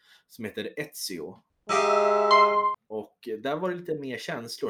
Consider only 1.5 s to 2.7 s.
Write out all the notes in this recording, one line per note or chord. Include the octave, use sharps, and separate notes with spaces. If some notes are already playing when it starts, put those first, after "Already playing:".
G#3 D#4 G4 E5 F5
C6